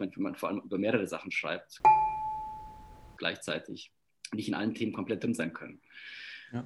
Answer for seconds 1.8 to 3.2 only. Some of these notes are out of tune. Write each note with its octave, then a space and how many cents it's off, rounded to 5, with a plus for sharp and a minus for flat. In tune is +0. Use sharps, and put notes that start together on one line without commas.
A5 -30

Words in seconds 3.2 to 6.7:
gleichzeitig, nicht in allen Themen komplett drin sein können. Ja.